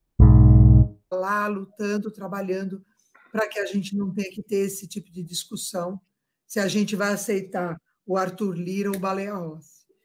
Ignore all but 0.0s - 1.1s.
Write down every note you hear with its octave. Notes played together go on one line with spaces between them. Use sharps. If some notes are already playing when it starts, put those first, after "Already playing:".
B1 G#2